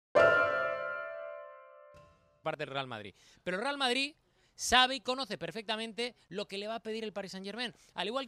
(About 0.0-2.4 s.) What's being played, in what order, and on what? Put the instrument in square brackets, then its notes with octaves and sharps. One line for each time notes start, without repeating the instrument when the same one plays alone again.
[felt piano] C5 D5 E5 E6 F6